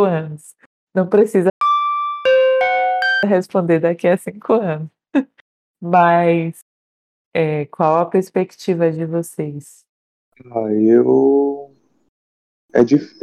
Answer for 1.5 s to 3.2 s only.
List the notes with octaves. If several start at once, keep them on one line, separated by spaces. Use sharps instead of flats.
D6
C5
F#5
G6